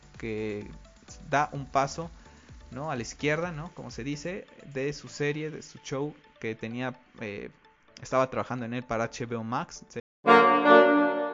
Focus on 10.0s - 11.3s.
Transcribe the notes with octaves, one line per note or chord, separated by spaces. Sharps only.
D3 F#3 A#3
F#3 A#3 D4